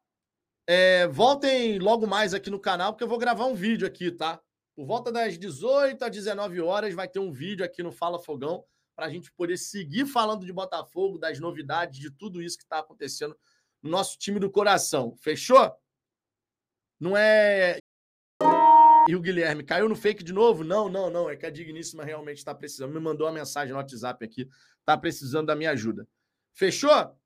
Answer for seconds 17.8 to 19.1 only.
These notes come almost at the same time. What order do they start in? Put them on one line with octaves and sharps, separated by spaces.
D#5 D#4 E4 E5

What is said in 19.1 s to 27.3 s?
E o Guilherme caiu no fake de novo? Não, não, não. É que a Digníssima realmente está precisando. Me mandou uma mensagem no WhatsApp aqui. Está precisando da minha ajuda. Fechou?